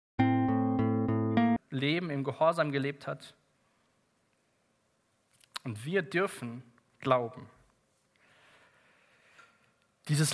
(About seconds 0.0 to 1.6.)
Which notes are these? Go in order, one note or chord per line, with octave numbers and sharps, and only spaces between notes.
A2 C4
A2
A2
A2
A#3